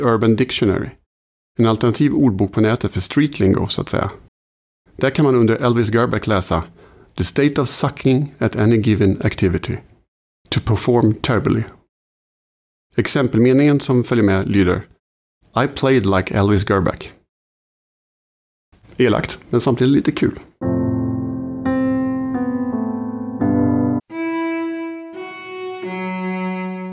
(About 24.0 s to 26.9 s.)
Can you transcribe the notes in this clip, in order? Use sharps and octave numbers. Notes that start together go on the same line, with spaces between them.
E4
F#4
F#3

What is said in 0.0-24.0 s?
Urban Dictionary. En alternativ ordbok på nätet för streetlingo så att säga. Där kan man under Elvis Gerback läsa The state of sucking at any given activity. To perform terribly. Exempelmeningen som följer med lyder I played like Elvis Gerback. Elakt, men samtidigt lite kul.